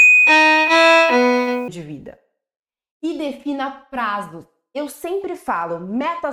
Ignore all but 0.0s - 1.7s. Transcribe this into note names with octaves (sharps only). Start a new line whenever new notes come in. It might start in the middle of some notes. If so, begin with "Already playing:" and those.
Already playing: D#7
D#4
E4
B3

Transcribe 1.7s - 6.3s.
de vida. E defina prazos. Eu sempre falo, meta